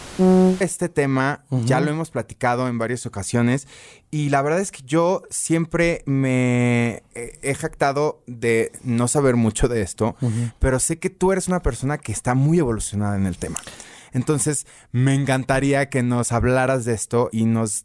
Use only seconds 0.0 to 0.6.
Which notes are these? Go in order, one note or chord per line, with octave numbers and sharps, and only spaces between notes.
F#3